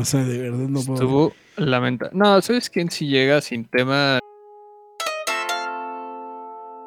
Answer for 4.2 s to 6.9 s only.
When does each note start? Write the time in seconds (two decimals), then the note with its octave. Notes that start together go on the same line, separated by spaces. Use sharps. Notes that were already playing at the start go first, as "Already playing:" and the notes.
Already playing: G#4
5.00 E5
5.06 D#5
5.27 A3 C4 F4 A4 E5
5.49 F5